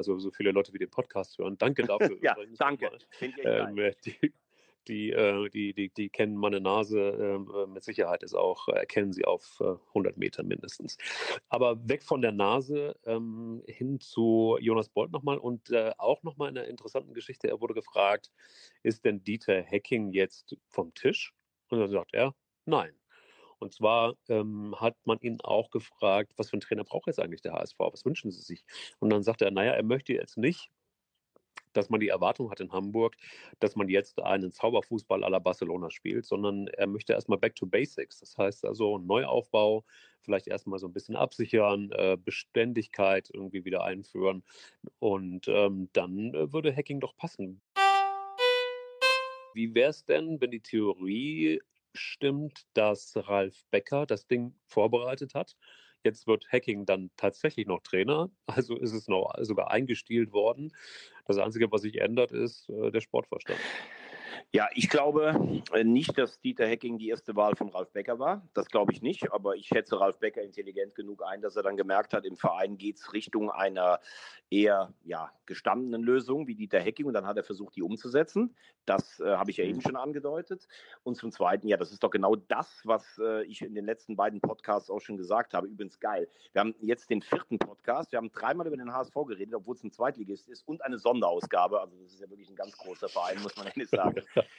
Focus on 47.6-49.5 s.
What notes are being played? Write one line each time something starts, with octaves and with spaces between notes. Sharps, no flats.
G4
B4
C5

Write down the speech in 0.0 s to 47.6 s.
Also so viele Leute, wie den Podcast hören. Danke dafür. ja, danke. Ähm, die, die, äh, die, die, die kennen meine Nase äh, mit Sicherheit ist auch, erkennen sie auf äh, 100 Metern mindestens. Aber weg von der Nase ähm, hin zu Jonas Bolt nochmal und äh, auch nochmal in einer interessanten Geschichte. Er wurde gefragt, ist denn Dieter Hacking jetzt vom Tisch? Und dann sagt er, nein. Und zwar ähm, hat man ihn auch gefragt, was für einen Trainer braucht jetzt eigentlich der HSV? Was wünschen Sie sich? Und dann sagte er, naja, er möchte jetzt nicht, dass man die Erwartung hat in Hamburg, dass man jetzt einen Zauberfußball à la Barcelona spielt, sondern er möchte erstmal back to basics. Das heißt also Neuaufbau, vielleicht erstmal so ein bisschen absichern, äh, Beständigkeit irgendwie wieder einführen und ähm, dann äh, würde Hacking doch passen.